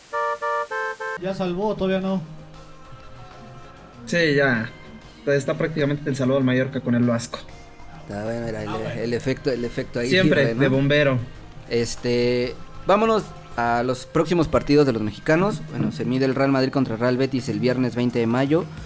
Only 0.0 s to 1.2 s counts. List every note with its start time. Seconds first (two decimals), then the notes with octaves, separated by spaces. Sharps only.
0.13 A#4 D5
0.41 A#4 D5
0.71 A4 C5
1.00 A4 C5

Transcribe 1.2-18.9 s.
¿Ya salvó o todavía no? Sí, ya. Está prácticamente el saludo al Mallorca con el Vasco. Bueno, el, Ah, bueno. el efecto, el efecto ahí. Siempre sirve, ¿no? de bombero. Este, vámonos a los próximos partidos de los mexicanos. Bueno, se mide el Real Madrid contra el Real Betis el viernes 20 de mayo